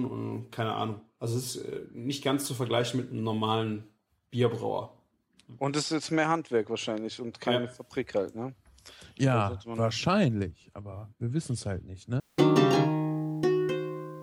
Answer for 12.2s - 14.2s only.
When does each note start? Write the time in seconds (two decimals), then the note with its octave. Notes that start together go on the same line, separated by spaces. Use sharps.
12.38 D#3 F#3 D4
12.56 C#3 G3 G4 A5
12.71 D#3 G#5 A#5
13.43 F#4
13.69 C5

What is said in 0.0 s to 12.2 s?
und keine Ahnung. Also es ist äh, nicht ganz zu vergleichen mit einem normalen Bierbrauer. Und es ist jetzt mehr Handwerk wahrscheinlich und keine Ja. Fabrik halt, ne? Ja, man- wahrscheinlich, aber wir wissen es halt nicht, ne?